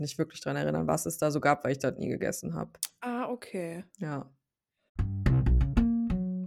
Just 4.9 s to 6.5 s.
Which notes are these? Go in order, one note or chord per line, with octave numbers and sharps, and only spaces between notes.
G2
C2
B1
C#3
A#3
F#3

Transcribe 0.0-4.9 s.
nicht wirklich dran erinnern, was es da so gab, weil ich das nie gegessen habe. Ah, okay. Ja.